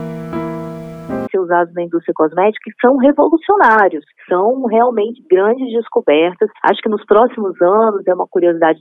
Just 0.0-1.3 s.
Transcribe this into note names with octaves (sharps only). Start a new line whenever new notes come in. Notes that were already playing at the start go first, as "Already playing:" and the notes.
Already playing: E3 A#3 E4
E3 A#3 E4
A#2 G#3 C4 G4 C5